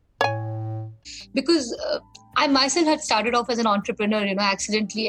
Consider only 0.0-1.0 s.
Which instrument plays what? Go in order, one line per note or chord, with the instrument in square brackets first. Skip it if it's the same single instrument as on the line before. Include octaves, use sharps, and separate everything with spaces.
[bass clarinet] A2 [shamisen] C#5 G#5